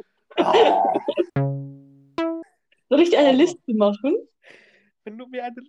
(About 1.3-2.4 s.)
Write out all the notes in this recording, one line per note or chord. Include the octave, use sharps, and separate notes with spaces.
C#3
E4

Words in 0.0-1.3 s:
Oh,